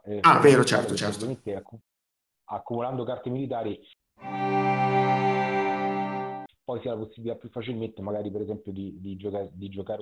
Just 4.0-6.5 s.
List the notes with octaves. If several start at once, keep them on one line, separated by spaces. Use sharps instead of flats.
C3 G3 D4 G4